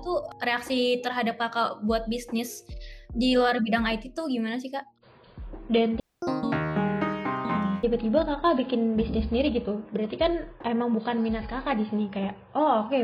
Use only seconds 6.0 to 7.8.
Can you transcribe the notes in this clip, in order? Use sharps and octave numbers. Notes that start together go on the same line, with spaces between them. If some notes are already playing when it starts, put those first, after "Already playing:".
F4
D#3 C4 D#4
A#3 C#4
D#2
G3 G#3
D#4
C3
F2 A#3
G#3
G3